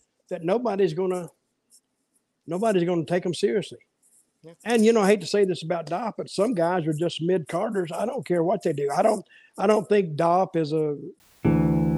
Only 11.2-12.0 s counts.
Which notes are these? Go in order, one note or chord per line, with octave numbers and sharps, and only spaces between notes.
D2 E3